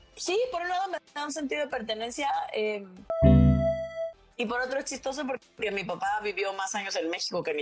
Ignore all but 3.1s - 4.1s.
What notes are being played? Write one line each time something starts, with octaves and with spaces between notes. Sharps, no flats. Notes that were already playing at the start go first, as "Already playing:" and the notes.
Already playing: E5
D2 C#3 G3 B3